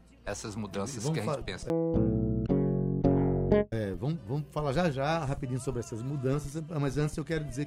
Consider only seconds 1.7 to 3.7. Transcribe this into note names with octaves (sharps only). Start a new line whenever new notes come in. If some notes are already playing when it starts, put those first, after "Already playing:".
Already playing: E3
B1 A2
F#1 F#2 C#3
F#1 F#2 C#3
G#3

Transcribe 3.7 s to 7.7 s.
É, vamos, vamos falar já já rapidinho sobre essas mudanças, mas antes eu quero dizer